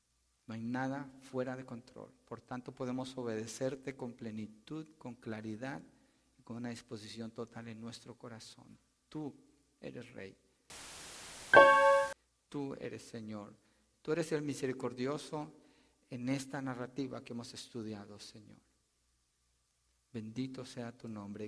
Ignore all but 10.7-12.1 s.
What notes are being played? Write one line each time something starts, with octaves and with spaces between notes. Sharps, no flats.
C#5 A5 G6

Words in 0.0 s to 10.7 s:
No hay nada fuera de control. Por tanto, podemos obedecerte con plenitud, con claridad y con una disposición total en nuestro corazón. Tú eres Rey.